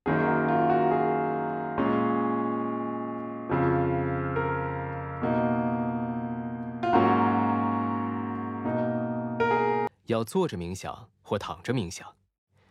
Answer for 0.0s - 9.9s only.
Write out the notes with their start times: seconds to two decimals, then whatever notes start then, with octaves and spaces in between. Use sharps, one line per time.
0.06 F#2 D#3 A#3 C#4 G#4
0.28 F#4
0.49 F4
0.70 F#4
0.91 G#4
1.78 A#2 G#3 C#4
3.49 F2 C#3 F3
4.36 A#4
5.22 B2 A#3 D#4
6.83 F4
6.93 G#2 F#3 A#3 C#4 F#4
8.64 B2 A#3 D#4
9.40 A#4
9.51 G#4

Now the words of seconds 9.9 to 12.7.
要坐着冥想或躺着冥想，